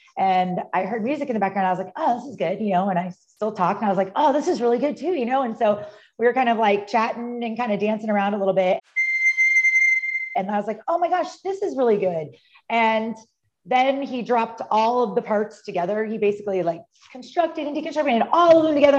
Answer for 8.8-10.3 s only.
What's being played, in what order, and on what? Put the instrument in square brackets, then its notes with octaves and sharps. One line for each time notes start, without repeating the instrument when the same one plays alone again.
[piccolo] C7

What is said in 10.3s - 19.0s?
And I was like, oh my gosh, this is really good. And then he dropped all of the parts together. He basically like constructed and deconstructed and all of them together.